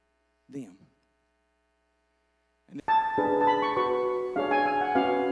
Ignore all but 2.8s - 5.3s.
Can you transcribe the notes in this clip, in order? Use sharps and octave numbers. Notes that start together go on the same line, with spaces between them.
A5
D4 G#4 B4
A5
B5
C#6
F#4 B4 C#6
D4 G#4 C#5 F5
G#5
G#5
F#5
C#4 F#4 B4 F5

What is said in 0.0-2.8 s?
them. And